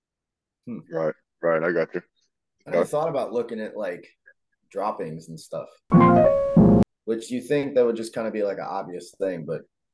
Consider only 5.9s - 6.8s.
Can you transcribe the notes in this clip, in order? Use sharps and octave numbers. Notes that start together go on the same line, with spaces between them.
A#2 F3 C4 C#6
C6
F5
D#5
C#5
C2 A#2 F3 G#3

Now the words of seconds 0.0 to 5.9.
Hmm. Right, right. I got you. I I thought about looking at like droppings and stuff,